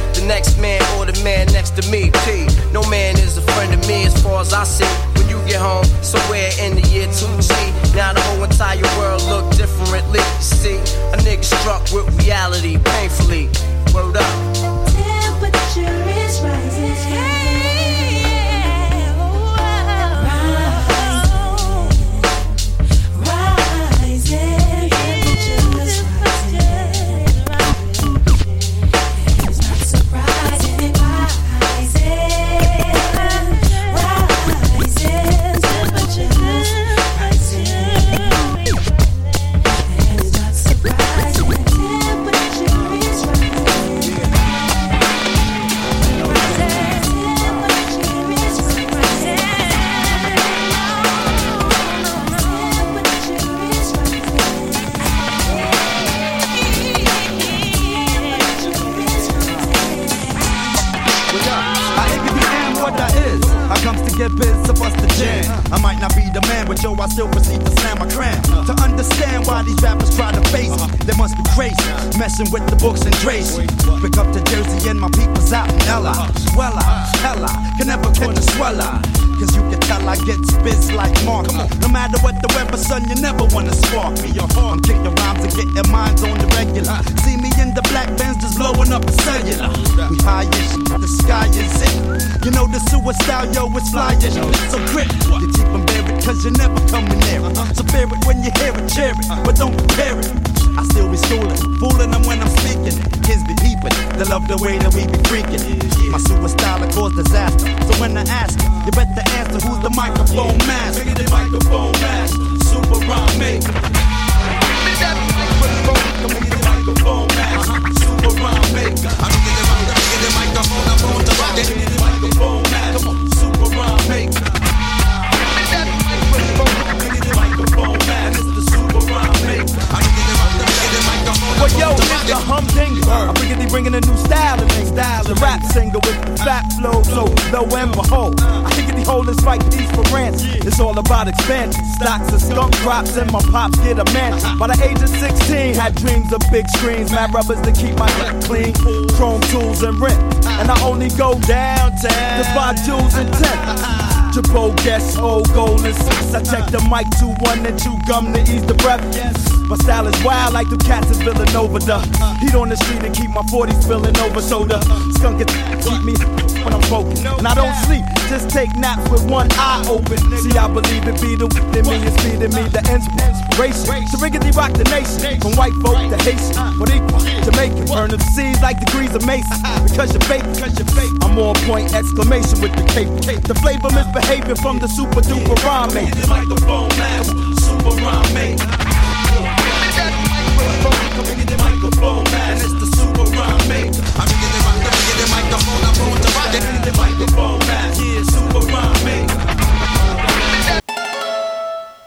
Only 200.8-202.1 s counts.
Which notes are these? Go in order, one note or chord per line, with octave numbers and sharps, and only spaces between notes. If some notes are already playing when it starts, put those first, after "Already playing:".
A5
F5
A5
C#5
E5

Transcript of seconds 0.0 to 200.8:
The next man or the man next to me. P. No man is a friend of me as far as I see. When you get home, somewhere in the year 2G. Now the whole entire world look differently. See, a nigga struck with reality painfully. Word up. Temperature is rising. Be the man, but yo, I still proceed to slam my cram. To understand why these rappers try to face me, they must be crazy. Messing with the books and Tracy. Pick up the Jersey and my people's out in Ella. Swella, hella, can never catch a sweller. Cause you can tell I get spits like Mark. No matter what the weather, son, you never wanna spark me. I'm kicking rhymes and get getting minds on the regular. See me in the black bands just blowing up the cellular. We high-ish, the sky is it. You know the suicide, yo, it's flyish. So grip, you keep them cause you're never coming near it. Uh-huh. So bear it when you hear it, cheer it, but don't compare it. I still be schooling, fooling them when I'm speaking. Kids be peeping, they love the way that we be freaking. My suicide cause disaster. So when I ask you, you better answer who's the microphone master. the microphone master, super rhyme maker. Make it the microphone master, super rhyme maker. I'm the microphone, I'm on the microphone master, super rhyme. Microphone master, super rhyme maker. Well, yo, nigga, humdinger. I'm bringing, bringing a new style and style. The rap singer with the fat flow, so lo and behold, oh, I think the holding strike these for rants. It's all about expansion. Stocks of skunk crops and my pops get a mansion. By the age of 16, had dreams of big screens, mad rubbers to keep my neck clean, chrome tools and rent. And I only go downtown to buy jewels and tent. Jabot guess old and six. I check the mic to one and chew gum to ease the breath. My style is wild like the cats in Villanova. The heat on the street and keep my 40 spilling over. So the skunk it keep me when I'm focused. And I don't sleep just take naps with one eye open. See, I believe it be the in me is feeding me the inspiration to riggedy rock the nation from white folk to Haitian, Boricua, Jamaican. Burn the seas like degrees of Mason because you're fake. I'm on point exclamation with the cape. The flavor misbehaving from the super duper rhyme mate. Microphone master, super rhyme mate. Microphone master, it's the super rhyme. Microphone, I'm on the rock. The microphone master, yeah, super rhyme mate.